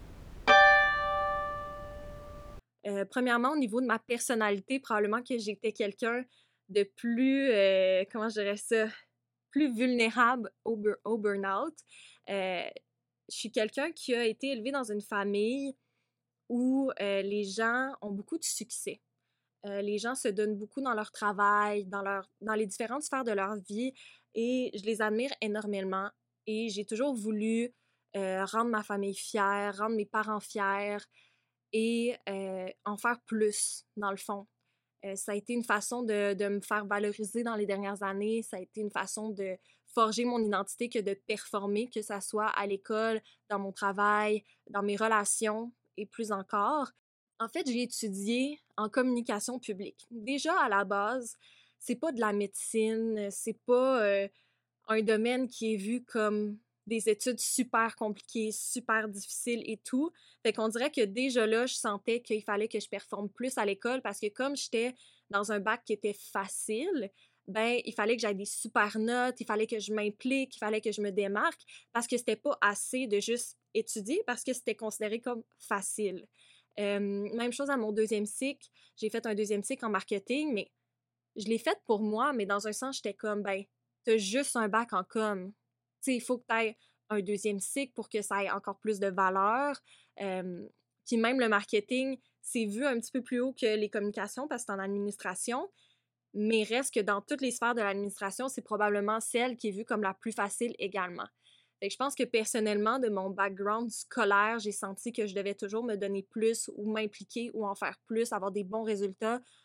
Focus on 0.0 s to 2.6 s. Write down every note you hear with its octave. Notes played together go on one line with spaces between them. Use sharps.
D5 G5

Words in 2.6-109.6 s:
euh, premièrement, au niveau de ma personnalité, probablement que j'étais quelqu'un de plus, euh, comment je dirais ça, plus vulnérable au, burn-out. Euh, je suis quelqu'un qui a été élevé dans une famille où les gens ont beaucoup de succès. les gens se donnent beaucoup dans leur travail, dans, leur, dans les différentes sphères de leur vie et je les admire énormément. Et j'ai toujours voulu euh, rendre ma famille fière, rendre mes parents fiers et euh, en faire plus, dans le fond. Euh, ça a été une façon de, me faire valoriser dans les dernières années. Ça a été une façon de forger mon identité que de performer, que ce soit à l'école, dans mon travail, dans mes relations et plus encore. En fait, j'ai étudié en communication publique. Déjà, à la base, c'est pas de la médecine, c'est pas un domaine qui est vu comme des études super compliquées, super difficiles et tout. Fait qu'on dirait que déjà là, je sentais qu'il fallait que je performe plus à l'école parce que comme j'étais dans un bac qui était facile, ben il fallait que j'aille des super notes, il fallait que je m'implique, il fallait que je me démarque parce que c'était pas assez de juste étudier parce que c'était considéré comme facile. Euh, même chose à mon deuxième cycle, j'ai fait un deuxième cycle en marketing, mais je l'ai fait pour moi, mais dans un sens, j'étais comme, ben, t'as juste un bac en com. Il faut que tu un deuxième cycle pour que ça ait encore plus de valeur. Puis même le marketing, c'est vu un petit peu plus haut que les communications parce que c'est en administration, mais reste que dans toutes les sphères de l'administration, c'est probablement celle qui est vue comme la plus facile également. Je pense que personnellement, de mon background scolaire, j'ai senti que je devais toujours me donner plus ou m'impliquer ou en faire plus, avoir des bons résultats